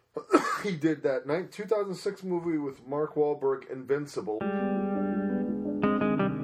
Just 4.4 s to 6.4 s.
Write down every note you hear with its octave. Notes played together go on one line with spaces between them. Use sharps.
G3 G#3
B3
G#3
D4
G#3
B3
G#3
D4
G#3 C4
D#3 G#3
C3 G3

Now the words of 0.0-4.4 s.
he did that nine, 2006 movie with Mark Wahlberg, Invincible.